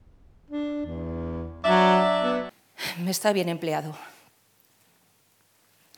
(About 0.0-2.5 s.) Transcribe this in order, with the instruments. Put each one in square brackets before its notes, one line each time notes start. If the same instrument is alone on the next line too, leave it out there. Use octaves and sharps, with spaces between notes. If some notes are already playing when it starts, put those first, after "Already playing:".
[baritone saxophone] D4
E2
[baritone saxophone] F#3 [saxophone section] D4 D5 E5
[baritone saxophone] B3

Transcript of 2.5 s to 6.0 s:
Me está bien empleado.